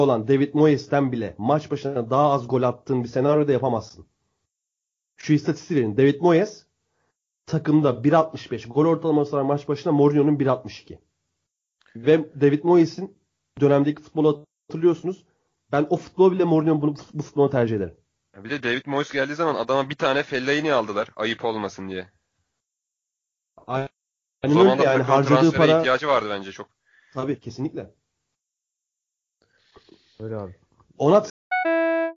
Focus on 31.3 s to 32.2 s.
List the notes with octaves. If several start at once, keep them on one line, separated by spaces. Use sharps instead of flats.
F#5
E4